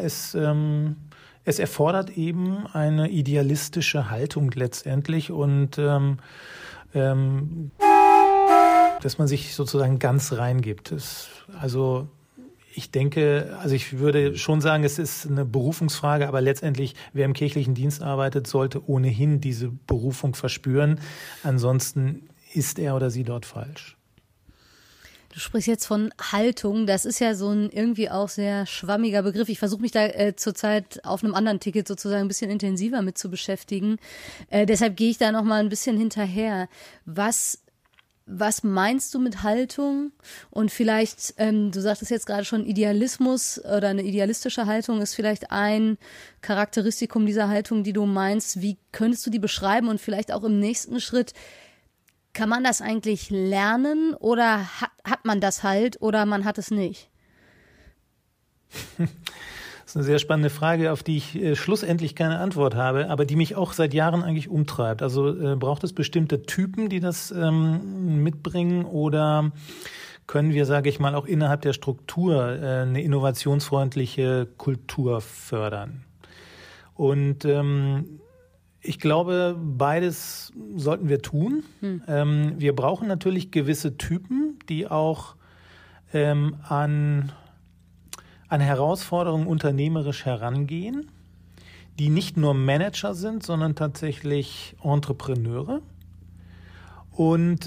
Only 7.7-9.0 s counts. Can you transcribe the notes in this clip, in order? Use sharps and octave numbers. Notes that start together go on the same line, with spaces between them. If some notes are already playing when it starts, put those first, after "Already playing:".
E4 G4 G#5
E4 F5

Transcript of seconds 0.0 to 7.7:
es, ähm, es erfordert eben eine idealistische Haltung letztendlich und ähm, ähm,